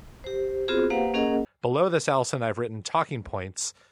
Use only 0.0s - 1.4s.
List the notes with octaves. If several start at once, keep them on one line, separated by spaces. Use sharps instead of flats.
G4 C5
B3 C4 F4 F#4 G#4 C5
A#3 G4 B4 C5 F5 F#5
A#3 C#4 G#4 A#4 D#5 F#5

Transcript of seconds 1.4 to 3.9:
Below this, Allison, I've written talking points.